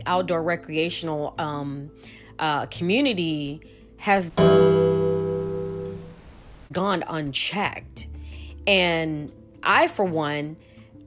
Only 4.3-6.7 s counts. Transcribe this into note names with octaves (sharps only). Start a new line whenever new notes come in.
G2 E3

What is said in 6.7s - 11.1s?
gone unchecked. And I, for one,